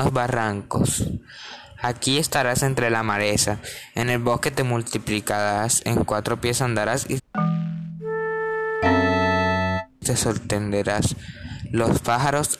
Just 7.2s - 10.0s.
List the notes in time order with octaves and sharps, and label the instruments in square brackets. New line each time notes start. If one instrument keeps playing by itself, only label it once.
[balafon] E3 G#3
[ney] A4
[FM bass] F#2 [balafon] C4 F5 [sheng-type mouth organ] E5 A5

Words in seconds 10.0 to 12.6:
te sorprenderás. Los pájaros